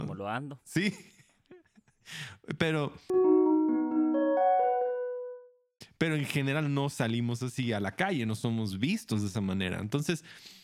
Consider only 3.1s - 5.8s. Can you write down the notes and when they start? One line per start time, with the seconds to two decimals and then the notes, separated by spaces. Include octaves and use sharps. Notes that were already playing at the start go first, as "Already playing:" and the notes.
Already playing: F#4
3.24 D#4
3.46 D#4
3.69 B3
3.91 D#4
4.14 C#5
4.37 F#5
4.59 B4
4.81 B4